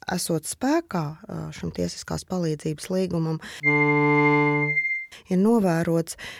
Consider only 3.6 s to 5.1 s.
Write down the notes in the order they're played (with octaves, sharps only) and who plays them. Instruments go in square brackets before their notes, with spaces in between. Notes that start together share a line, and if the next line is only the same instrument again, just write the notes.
[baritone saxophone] D3 [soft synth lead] C7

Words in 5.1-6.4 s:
ir novērots,